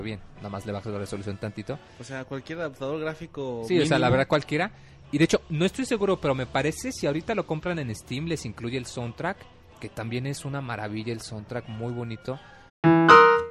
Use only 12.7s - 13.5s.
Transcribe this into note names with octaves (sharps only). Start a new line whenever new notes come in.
E3
A#4 C6 D#6 E6 F#6